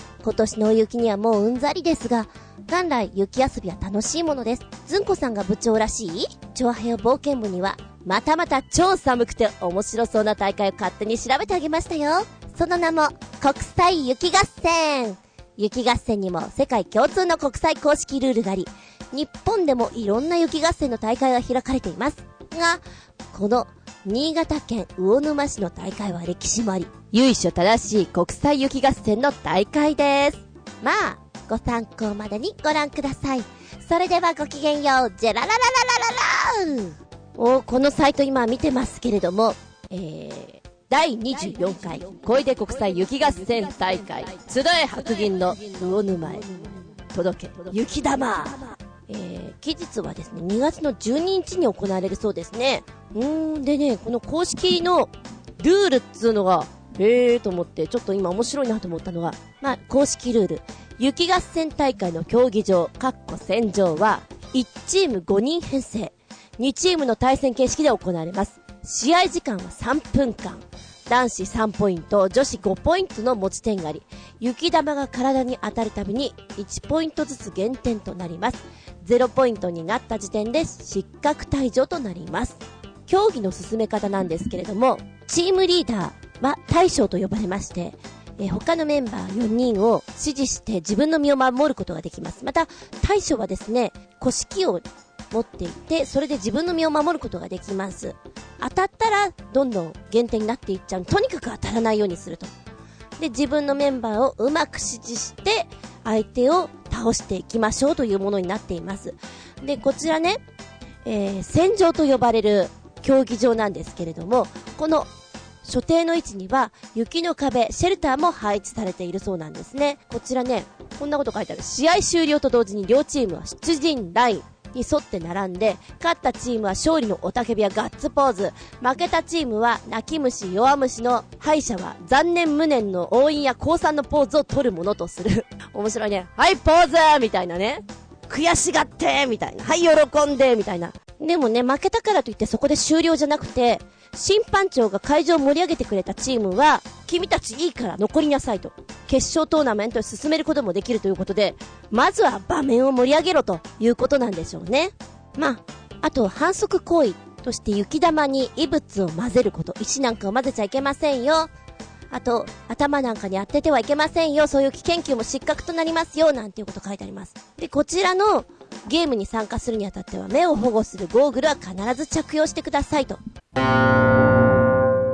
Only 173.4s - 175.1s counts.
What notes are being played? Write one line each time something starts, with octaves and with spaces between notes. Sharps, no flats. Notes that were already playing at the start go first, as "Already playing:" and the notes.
A#1 G2 C3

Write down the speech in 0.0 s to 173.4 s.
今年の雪にはもううんざりですが、元来雪遊びは楽しいものです。ずんこさんが部長らしい？チョアヘオ冒険部には、またまた超寒くて面白そうな大会を勝手に調べてあげましたよ。その名も、国際雪合戦雪合戦にも世界共通の国際公式ルールがあり、日本でもいろんな雪合戦の大会が開かれています。が、この新潟県魚沼市の大会は歴史もあり、由緒正しい国際雪合戦の大会です。まあ、ご参考までにご覧ください。それではごきげんよう、ジェラララララララおこのサイト今見てますけれども、えー、第24回小出国際雪合戦大会、津え白銀の魚沼へ、届け、雪玉 えー、期日はですね、2月の12日に行われるそうですね。うーん、でね、この公式のルールっつうのが、へーと思って、ちょっと今面白いなと思ったのが、まあ、公式ルール。雪合戦大会の競技場、かっこ戦場は、1チーム5人編成、2チームの対戦形式で行われます。試合時間は3分間。男子3ポイント、女子5ポイントの持ち点があり、雪玉が体に当たるたびに1ポイントずつ減点となります。0ポイントになった時点で失格退場となります。競技の進め方なんですけれども、チームリーダーは大将と呼ばれまして、え他のメンバー4人を指示して自分の身を守ることができます。また、大将はですね、古式を持っていて、それで自分の身を守ることができます。当たったら、どんどん減点になっていっちゃう。とにかく当たらないようにすると。で、自分のメンバーをうまく指示して、相手を倒していきましょうというものになっています。で、こちらね、えー、戦場と呼ばれる競技場なんですけれども、この所定の位置には雪の壁、シェルターも配置されているそうなんですね。こちらね、こんなこと書いてある。試合終了と同時に両チームは出陣ライン、に沿って並んで、勝ったチームは勝利の雄たけびやガッツポーズ、負けたチームは泣き虫、弱虫の敗者は残念無念の応援や降参のポーズを取るものとする。面白いね。はい、ポーズみたいなね。悔しがってみたいな。はい、喜んでみたいな。でもね、負けたからといってそこで終了じゃなくて、審判長が会場を盛り上げてくれたチームは、君たちいいから残りなさいと。決勝トーナメントに進めることもできるということで、まずは場面を盛り上げろということなんでしょうね。まあ、あと反則行為として雪玉に異物を混ぜること。石なんかを混ぜちゃいけませんよ。あと、頭なんかに当ててはいけませんよ。そういう危険球も失格となりますよ。なんていうこと書いてあります。で、こちらのゲームに参加するにあたっては目を保護するゴーグルは必ず着用してくださいと。